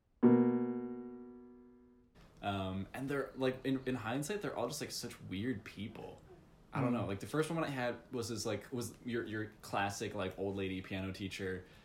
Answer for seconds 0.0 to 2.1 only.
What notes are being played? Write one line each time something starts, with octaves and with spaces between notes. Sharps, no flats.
B2 A#3